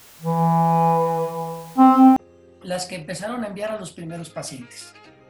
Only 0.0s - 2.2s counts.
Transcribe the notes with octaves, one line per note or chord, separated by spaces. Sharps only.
E3
C4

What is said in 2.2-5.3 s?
las que empezaron a enviar a los primeros pacientes.